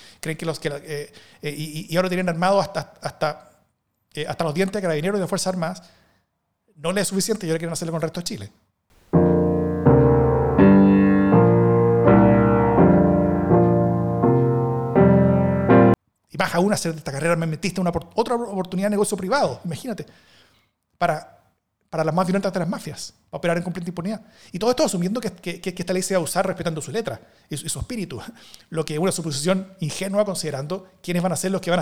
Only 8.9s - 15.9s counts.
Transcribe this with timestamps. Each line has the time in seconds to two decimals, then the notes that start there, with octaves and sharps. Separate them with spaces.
9.13 F2 D3 A#3 F4
9.85 D2 C3 A#3 D4
10.58 G2 D3 G3
11.32 A#2 F3 A#3
12.04 C2 A#2 A#3 D4
12.77 F2 D3 G3 C4 F4
13.50 A#2 F3 D4 F4
14.23 C3 A#3 F4
14.95 F2 C3 G3
15.69 A#2 G3 C4 F4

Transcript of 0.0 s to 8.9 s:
Creen que los que eh, y, y, ahora tienen armados hasta, hasta, hasta los dientes de carabineros y de Fuerzas Armadas. No les es suficiente y ahora quieren hacerlo con el resto de Chile.